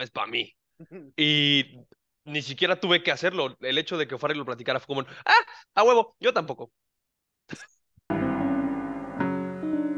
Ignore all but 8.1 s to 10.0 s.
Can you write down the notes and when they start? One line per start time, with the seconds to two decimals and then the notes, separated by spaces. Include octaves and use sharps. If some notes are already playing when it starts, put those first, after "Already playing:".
Already playing: G#1 G2 E3
8.22 C4
8.41 C#4
9.17 F#2 C#3 F#3
9.63 D#4
9.73 D4